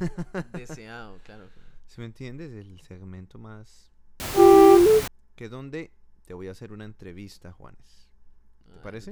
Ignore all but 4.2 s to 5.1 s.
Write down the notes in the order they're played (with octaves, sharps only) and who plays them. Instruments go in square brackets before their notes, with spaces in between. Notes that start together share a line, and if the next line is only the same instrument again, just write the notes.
[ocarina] F4 [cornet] G4
[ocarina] E4
F4
A4